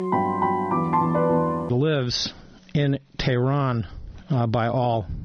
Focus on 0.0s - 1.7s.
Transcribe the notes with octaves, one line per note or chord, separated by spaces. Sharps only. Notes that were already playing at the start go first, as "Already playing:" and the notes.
Already playing: F#3 C6
G2 G5 B5
F#3 G5 B5
E2 B5 D6
A5 C6
E2
B4 D5
E2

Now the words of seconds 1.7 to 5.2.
lives in Tehran uh, by all